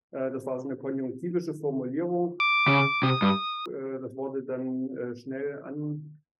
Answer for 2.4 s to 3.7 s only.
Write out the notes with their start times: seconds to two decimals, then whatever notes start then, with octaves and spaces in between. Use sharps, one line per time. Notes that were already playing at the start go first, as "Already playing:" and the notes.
Already playing: D6
2.68 C#3
3.03 C3 D#6
3.22 G2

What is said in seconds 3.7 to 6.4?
Äh, das wurde dann schnell an,